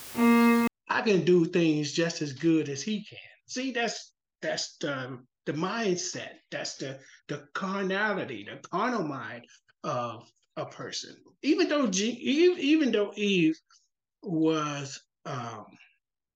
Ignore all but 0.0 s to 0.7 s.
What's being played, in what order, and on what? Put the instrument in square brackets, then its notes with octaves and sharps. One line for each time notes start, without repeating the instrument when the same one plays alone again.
[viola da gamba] A#3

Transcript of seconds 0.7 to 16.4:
I can do things just as good as he can. See, that's that's the um, the mindset. That's the the carnality, the carnal mind of a person. Even though G, even though Eve was um,